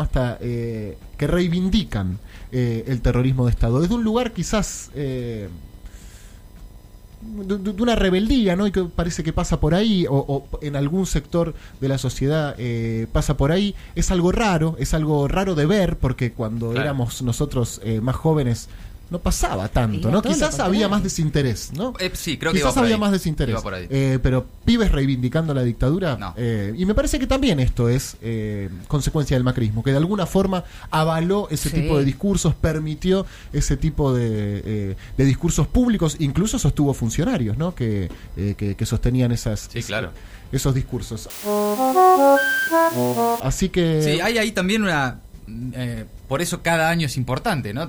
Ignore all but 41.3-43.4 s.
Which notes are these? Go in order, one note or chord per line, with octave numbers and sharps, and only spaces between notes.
G#3
C4
F#4
C#4
G6
E4
B2
A#3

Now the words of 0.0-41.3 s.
Hasta que reivindican el terrorismo de Estado. Desde un lugar quizás de, una rebeldía, ¿no? Y que parece que pasa por ahí, o, o en algún sector de la sociedad eh, pasa por ahí. Es algo raro, es algo raro de ver, porque cuando Claro. éramos nosotros eh, más jóvenes no pasaba tanto, ¿no? Quizás había más desinterés, ¿no? Eh, sí, creo que Quizás iba por había ahí. más desinterés. Iba por ahí. Eh, pero pibes reivindicando la dictadura. No. eh, y me parece que también esto es eh, consecuencia del macrismo, que de alguna forma avaló ese Sí. tipo de discursos, permitió ese tipo de, eh, de discursos públicos, incluso sostuvo funcionarios, ¿no? Que, eh, que, que sostenían esas, Sí, claro. esos discursos.